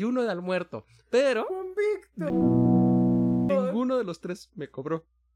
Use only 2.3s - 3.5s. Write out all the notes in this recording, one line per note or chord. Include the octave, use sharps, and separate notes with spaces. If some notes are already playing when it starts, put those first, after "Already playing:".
Already playing: F#3 B3 E4
B2
F#3 B3 E4